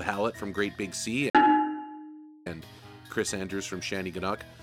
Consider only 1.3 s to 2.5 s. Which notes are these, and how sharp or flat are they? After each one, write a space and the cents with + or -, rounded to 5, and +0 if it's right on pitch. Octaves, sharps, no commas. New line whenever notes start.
D#4 -30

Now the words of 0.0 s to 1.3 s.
Hallett from Great Big Sea